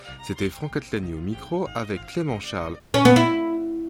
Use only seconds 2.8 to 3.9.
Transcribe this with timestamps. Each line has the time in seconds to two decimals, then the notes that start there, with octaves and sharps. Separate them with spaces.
2.94 C#4
3.05 B3
3.16 E4